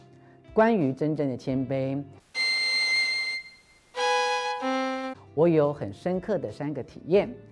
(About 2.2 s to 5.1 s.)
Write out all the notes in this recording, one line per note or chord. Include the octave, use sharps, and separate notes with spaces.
C7
B4 G#5
C4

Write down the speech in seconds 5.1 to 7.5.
我有很深刻的三个体验。